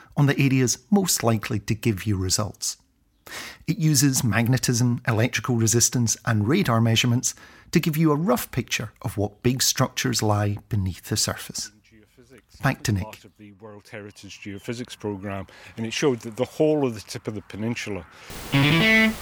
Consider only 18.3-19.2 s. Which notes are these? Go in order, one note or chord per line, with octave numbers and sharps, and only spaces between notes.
C#3
D3
E3
A3